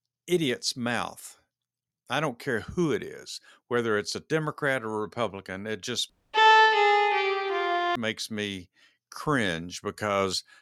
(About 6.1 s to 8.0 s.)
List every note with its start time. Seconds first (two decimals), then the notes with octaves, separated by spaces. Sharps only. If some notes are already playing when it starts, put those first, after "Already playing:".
6.35 A4
6.74 G#4
7.13 G4
7.52 F4